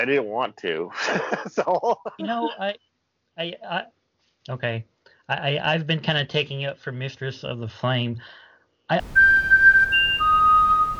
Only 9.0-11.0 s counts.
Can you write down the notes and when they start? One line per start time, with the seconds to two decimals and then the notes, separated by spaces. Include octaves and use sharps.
9.16 G6
9.92 F7
10.20 D#6